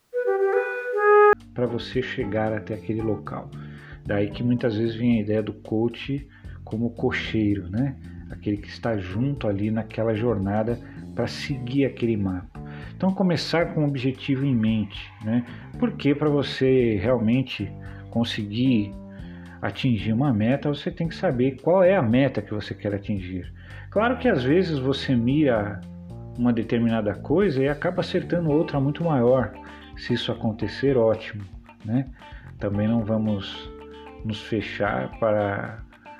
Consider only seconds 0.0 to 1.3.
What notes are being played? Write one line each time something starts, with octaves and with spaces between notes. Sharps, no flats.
B4
G4
G4
B4
G#4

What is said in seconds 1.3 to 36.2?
para você chegar até aquele local. Daí que muitas vezes vem a ideia do coach como cocheiro, né? Aquele que está junto ali naquela jornada para seguir aquele mapa. Então começar com um objetivo em mente, né? Porque para você realmente conseguir atingir uma meta, você tem que saber qual é a meta que você quer atingir. Claro que às vezes você mira uma determinada coisa e acaba acertando outra muito maior. Se isso acontecer, ótimo, né? Também não vamos nos fechar para